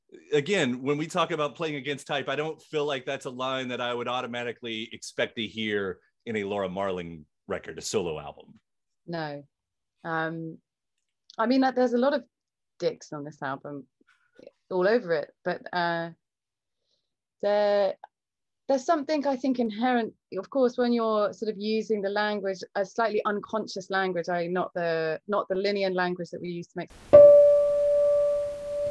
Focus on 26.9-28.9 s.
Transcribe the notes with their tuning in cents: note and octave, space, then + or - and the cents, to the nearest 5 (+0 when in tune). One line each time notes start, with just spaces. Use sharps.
D5 -20